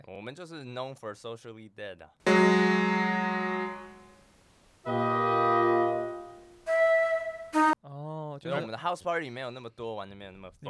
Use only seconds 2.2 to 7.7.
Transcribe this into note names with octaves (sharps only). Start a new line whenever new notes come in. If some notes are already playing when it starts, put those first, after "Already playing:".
F#3 G#3
A#2 F4 G4 B4 D#5
E5
D#4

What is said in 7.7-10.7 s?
哦、oh,，就是我们的 house party 没有那么多，玩的没有那么疯。